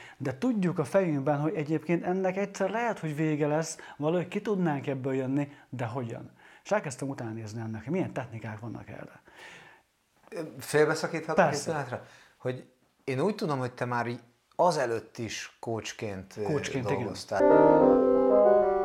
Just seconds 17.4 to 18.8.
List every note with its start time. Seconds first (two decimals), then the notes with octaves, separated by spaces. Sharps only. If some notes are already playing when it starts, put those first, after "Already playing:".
Already playing: C3 D4
17.49 D#3
17.66 F2
17.81 G2 C4
17.98 G2
18.13 E3
18.30 G#3
18.45 G3 F#4
18.62 G3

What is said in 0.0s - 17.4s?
de tudjuk a fejünkben, hogy egyébként ennek egyszer lehet, hogy vége lesz, valahogy ki tudnánk ebből jönni, de hogyan? És elkezdtem utána nézni ennek, hogy milyen technikák vannak erre. Félbeszakíthatok egy pillanatra? Hogy én úgy tudom, hogy te már azelőtt is coachként, coachként dolgoztál.